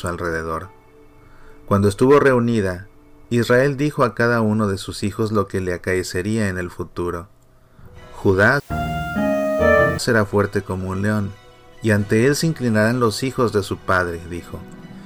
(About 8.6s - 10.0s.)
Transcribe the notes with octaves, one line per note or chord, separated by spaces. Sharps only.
A#1 D#2 F5
G#3 C#4 D#5
E2 D#3 A#3 A4 D5
F2 C3 E3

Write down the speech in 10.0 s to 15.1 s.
será fuerte como un león, y ante él se inclinarán los hijos de su padre, dijo.